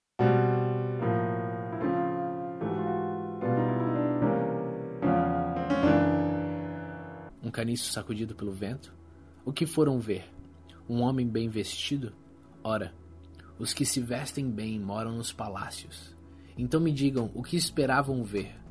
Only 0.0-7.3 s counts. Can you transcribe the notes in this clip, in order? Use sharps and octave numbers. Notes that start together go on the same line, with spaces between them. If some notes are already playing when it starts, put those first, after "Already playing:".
B2 G3 C4 F#4
A2 F3 A#3
E4
C#3 F3 A3 C4 F4
G#2 E3 A3 G4
F#4
F4
F#4
B2 G3 B3 F4
D#4
E4
E4
D#4
D4
C3 E3 G3 A#3 C#4
E2 C#3 F3 C#4
C4
C#4
F#2 C#3 E3 D4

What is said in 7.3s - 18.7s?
Um caniço sacudido pelo vento? O que foram ver? Um homem bem vestido? Ora, os que se vestem bem moram nos palácios. Então me digam o que esperavam ver?